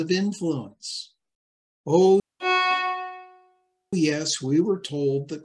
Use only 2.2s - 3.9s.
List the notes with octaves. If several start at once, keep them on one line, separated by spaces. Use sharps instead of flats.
F#4